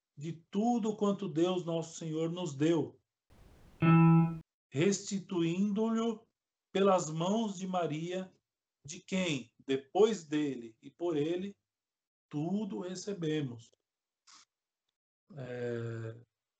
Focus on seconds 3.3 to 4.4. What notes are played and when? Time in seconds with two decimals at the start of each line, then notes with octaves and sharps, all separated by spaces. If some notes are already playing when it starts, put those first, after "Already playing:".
3.82 E3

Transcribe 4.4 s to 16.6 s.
restituindo-lhe pelas mãos de Maria de quem, depois dele e por ele, tudo recebemos. É,